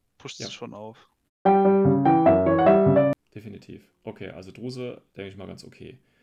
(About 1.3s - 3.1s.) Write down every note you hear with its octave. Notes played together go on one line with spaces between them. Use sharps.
G3 G5
G3
C#3
E3 G5
F#2 E5
E3 C#5
F#5
G3 E5
C#3
D5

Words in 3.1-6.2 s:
Definitiv. Okay, also Druse, denke ich mal, ganz okay.